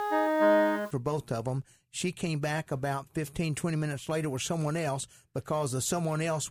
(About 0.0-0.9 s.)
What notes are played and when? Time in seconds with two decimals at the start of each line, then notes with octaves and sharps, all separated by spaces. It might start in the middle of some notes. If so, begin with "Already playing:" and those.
Already playing: G#4
0.11 D#4
0.40 G#3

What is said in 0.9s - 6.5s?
for both of them. She came back about 15, 20 minutes later with someone else because the someone else